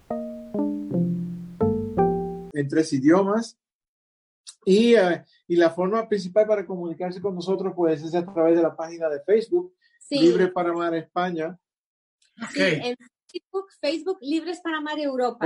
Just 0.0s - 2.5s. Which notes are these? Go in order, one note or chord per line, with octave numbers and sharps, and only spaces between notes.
A#3 D#5
G#3 D4
C3 E3 F3
G#1 G2 G#3 A#3 A4
A1 F3 B3 G4 G5